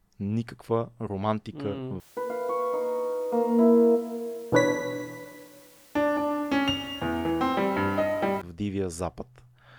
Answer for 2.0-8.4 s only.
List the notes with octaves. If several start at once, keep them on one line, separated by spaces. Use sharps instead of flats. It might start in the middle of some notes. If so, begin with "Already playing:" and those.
B4
F5
C#6
D#4
A#3
E4
B2 E3 D4 B4 C#5 B6
D4
D4
C#4
F7
E2
E3
C4
G3
G2
D#5
G3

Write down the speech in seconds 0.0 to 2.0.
никаква романтика М.